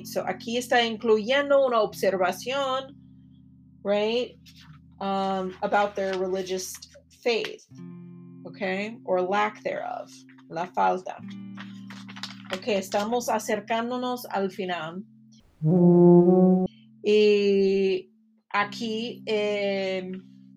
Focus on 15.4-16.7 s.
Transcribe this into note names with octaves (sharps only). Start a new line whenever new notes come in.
D#3
F#3
F3
F#3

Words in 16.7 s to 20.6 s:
Y aquí, eh,